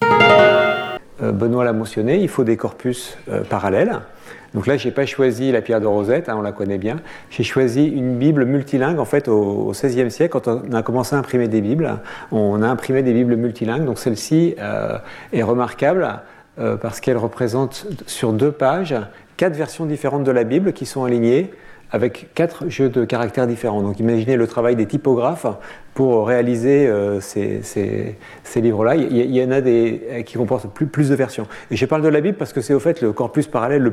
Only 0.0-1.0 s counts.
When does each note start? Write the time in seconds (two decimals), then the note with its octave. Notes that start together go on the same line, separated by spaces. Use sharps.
0.02 A#4
0.11 G#4
0.20 F5
0.29 D#5
0.39 F#4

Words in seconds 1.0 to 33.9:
Benoît l'a mentionné, il faut des corpus parallèles. Donc là, je n'ai pas choisi la pierre de Rosette, hein, on la connaît bien. J'ai choisi une Bible multilingue. En fait, au XVIe siècle, quand on a commencé à imprimer des Bibles, on a imprimé des Bibles multilingues. Donc celle-ci euh, est remarquable euh, parce qu'elle représente sur deux pages quatre versions différentes de la Bible qui sont alignées avec quatre jeux de caractères différents. Donc imaginez le travail des typographes pour réaliser euh, ces, livres-là. Il, y en a des qui comportent plus, de versions. Et je parle de la Bible parce que c'est au fait le corpus parallèle le